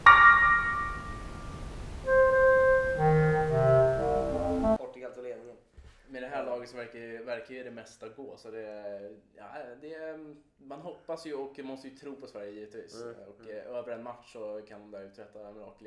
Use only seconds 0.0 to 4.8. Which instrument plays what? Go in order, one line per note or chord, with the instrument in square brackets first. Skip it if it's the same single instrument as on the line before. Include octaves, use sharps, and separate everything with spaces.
[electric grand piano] C#6 D6 F6 A#6
[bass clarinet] C5
C5
D#3
C3
C2
F2
A3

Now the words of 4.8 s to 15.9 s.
Portugal tog ledningen. Med det här laget så verkar, verkar ju det mesta gå. Så det, ja, det, man hoppas ju och måste ju tro på Sverige givetvis. Och eh, över en match så kan de där uträtta mirakel